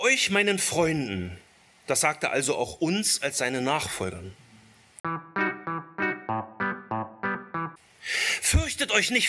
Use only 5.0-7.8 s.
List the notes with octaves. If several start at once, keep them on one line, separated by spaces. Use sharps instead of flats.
E3
G3 D#4 F#4
E3
G3 D#4 F#4
A2
G3 B3
A2
G3 B3
E3